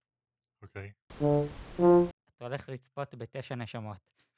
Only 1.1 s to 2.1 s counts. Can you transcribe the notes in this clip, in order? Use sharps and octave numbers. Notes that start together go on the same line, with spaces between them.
D3
F3